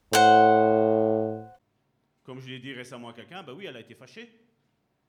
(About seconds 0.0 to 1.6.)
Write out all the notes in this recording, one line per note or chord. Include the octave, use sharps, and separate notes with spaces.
A2 C5 F#5